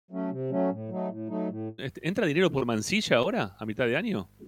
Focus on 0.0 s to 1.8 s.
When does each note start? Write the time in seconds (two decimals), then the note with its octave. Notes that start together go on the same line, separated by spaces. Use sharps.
0.11 F#3 A3 C#4
0.30 C3
0.50 F#3 A3 C#4
0.70 A2
0.89 F#3 A3 D#4
1.08 A2
1.29 F#3 A3 D#4
1.49 A2